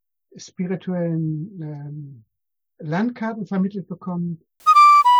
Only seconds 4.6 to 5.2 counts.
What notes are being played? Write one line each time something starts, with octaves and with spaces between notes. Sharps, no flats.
D#6
D6
B5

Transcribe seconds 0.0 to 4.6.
spirituellen ähm, Landkarten vermittelt bekommen,